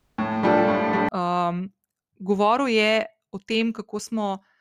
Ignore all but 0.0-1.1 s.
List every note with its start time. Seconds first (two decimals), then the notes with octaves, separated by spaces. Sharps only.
0.18 A2
0.43 G3 D4 F4 A4
0.68 A2
0.93 G3 D4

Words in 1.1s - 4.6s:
Um, govoril je o tem, kako smo